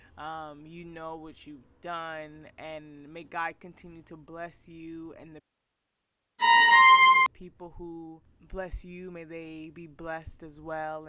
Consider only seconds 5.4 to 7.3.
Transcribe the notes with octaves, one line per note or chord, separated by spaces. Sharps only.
A#5 B5
C6